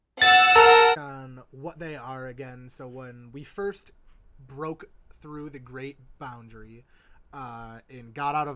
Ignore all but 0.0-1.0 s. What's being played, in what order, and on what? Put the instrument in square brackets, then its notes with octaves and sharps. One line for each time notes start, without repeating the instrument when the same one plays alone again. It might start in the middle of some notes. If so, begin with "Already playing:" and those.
[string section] F#5 E6 [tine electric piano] A6
[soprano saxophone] A#4 [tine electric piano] A5